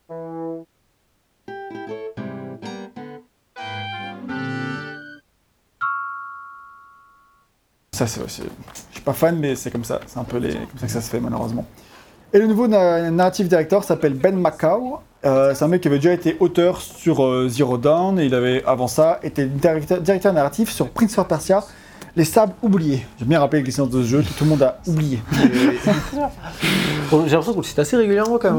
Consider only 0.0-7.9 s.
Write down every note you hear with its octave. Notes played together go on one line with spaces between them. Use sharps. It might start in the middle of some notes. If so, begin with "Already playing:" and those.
E3
G4
E4 G4
E4 A4 C#5
G#2 C3 E3 G3 G#3
G3 A#3 B3 E4 A#5
D3 B3
G#2 A#3 E4 B4 G5 G#6 C7
G3 B3 C#4 F4
A#2 D3 C4 G4 A4 F#6
D4 D5 G6
C#6 E6 F6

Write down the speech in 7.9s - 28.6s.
Ça, c'est, c'est- je suis pas fan, mais c'est comme ça. C'est un peu les, comme ça que ça se fait, malheureusement. Et le nouveau na- narrative director s'appelle Ben Macau. Euh, c'est un mec qui avait déjà été auteur sur euh, Zero Dawn, et il avait, avant ça, été directeur, directeur narratif sur Prince of Persia, Les Sables Oubliés. J'ai bien rappelé l'existence de ce jeu que tout le monde a oublié. J'ai l'impression qu'on le cite assez régulièrement quand même.